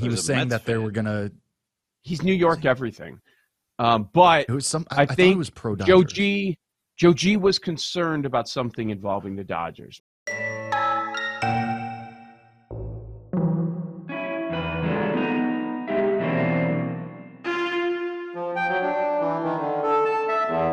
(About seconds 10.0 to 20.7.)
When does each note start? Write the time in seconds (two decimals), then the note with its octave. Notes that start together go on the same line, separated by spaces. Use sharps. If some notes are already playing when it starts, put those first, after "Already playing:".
10.27 A2 A4 D5 B6
10.72 G#5 E6
11.14 F6 A#6
11.42 A#2 F#5 G5 E7
12.71 A1
13.33 E3 F#3
14.09 C#4 E4
14.49 E2 D#3 B4
14.82 D#3 F#3 G#3 D4 F4 A4
15.14 B3 D#4 A#5
15.88 G#3 D#4 G4 E5
16.19 B2 E3 F#3 A#3 C4 D4
17.44 F4
18.35 F3
18.56 G5
18.69 F#3
18.82 D4
19.20 E3
19.43 D#3
19.59 D3
19.83 A4
20.05 A5
20.28 E5
20.48 E2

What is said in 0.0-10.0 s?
He He was, was saying Mets that they were gonna. He's New York everything. Um, but It was some. I I, think it was pro Dodgers. Joe G Joe G was concerned about something involving the Dodgers.